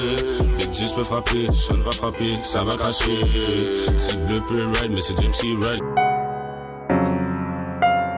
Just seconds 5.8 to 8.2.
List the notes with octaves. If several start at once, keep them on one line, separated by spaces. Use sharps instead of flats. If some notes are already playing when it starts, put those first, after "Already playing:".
Already playing: C#2 B2 G#3
F#5
F2 C#3 F#3
F5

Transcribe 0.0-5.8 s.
Big 10 peut frapper, Sean va frapper, ça va cracher. Si bleu peut ride, mais c'est James qui ride,